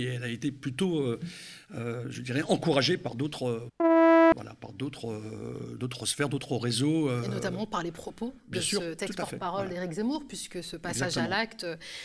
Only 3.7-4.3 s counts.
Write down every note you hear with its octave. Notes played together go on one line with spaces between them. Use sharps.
E4